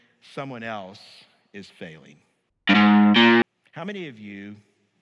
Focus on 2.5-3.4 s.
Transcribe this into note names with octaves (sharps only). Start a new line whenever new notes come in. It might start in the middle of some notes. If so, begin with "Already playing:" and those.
G2
G#2
A#2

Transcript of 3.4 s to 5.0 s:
How many of you,